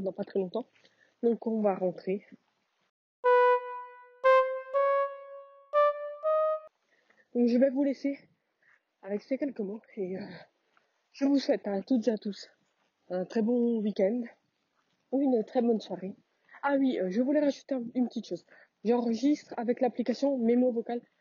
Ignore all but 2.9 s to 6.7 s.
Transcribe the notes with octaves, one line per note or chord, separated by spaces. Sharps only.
B4
C5
C#5
D5
D#5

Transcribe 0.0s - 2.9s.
dans pas très longtemps. Donc on va rentrer.